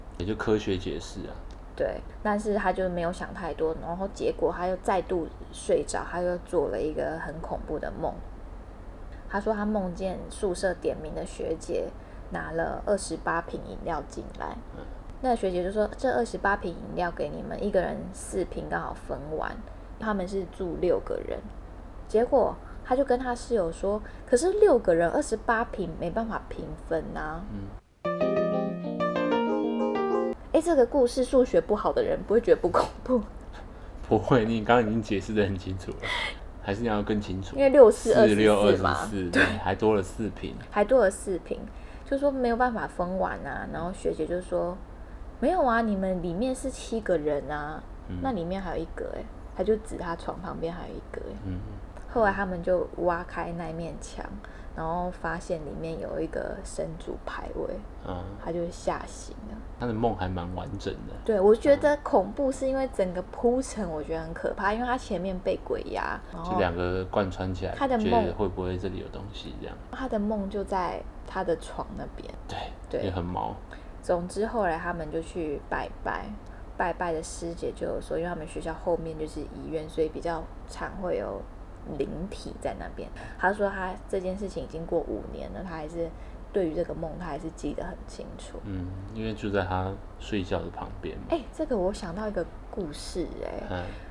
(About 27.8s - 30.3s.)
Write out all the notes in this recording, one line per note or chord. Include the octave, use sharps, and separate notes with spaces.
F3 D5
G#3 C4 G4 D#5
F3 D#5
G#3 C4 G4
F3
A#3 D4
F3 D5
A#3 D4 C5
A#3 A#4
D#4 G#4 C5
A#3
D#4 G#4 C5
A#3 G4
F4 G#4 C5